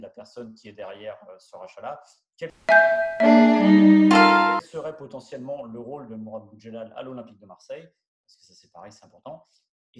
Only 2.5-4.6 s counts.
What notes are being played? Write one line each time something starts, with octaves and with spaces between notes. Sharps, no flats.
E5 G#5 G6
A#3 D4 G#4 E5
G3 D#4
F4 A4 A#4 F5